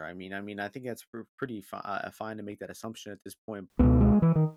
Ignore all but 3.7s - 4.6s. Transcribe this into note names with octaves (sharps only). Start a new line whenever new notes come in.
C#2 B2 B3
G#3
E3
D#3